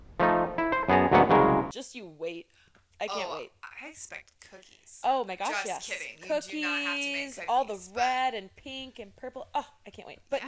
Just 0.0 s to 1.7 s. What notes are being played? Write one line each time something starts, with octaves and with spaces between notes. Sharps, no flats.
F3 A3 D#4
E4
C5
F#2 B3 G#4 A5 A#5
D2 G#2 F#3 A#3 B3 F#5
C2 C#3 F#3 G#3 A#4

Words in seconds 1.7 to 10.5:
Just you wait. I can't oh, wait. I expect cookies. Oh my gosh, Just yes. kidding. You Cookies, do not have to make all the but- red and pink and purple. Oh, I can't wait. But Yeah.